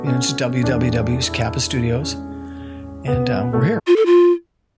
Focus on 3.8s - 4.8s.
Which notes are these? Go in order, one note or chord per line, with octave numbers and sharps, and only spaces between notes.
F4
A4
F4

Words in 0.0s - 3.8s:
You know, just www.kappastudios. And uh, we're here.